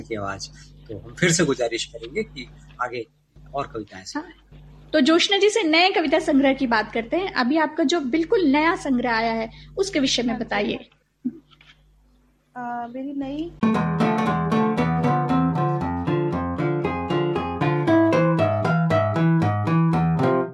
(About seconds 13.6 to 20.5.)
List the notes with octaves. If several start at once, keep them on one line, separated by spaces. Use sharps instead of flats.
A3
E2 G#3
D3 F3 A3
A3
E2 G#3
D3 F3 A3
E2 B3
D3 F3 B3
E2 C4
D3 F3
F2
D3 F3
F2
D3 F3
F2 G#4
D3 F3
F2 G#4
D3 F3 F4
G#2 E4
E3 C5
G#2 E5
E3 F5
G#2 E5
E3
G#2
E3
E2
C3 F3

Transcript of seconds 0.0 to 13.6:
की आवाज़। तो हम फिर से गुजारिश करेंगे कि आगे और कविताएँ सुनाएँ तो जोशना जी से नए कविता संग्रह की बात करते हैं। अभी आपका जो बिल्कुल नया संग्रह आया है उसके विषय में बताइए। मेरी नई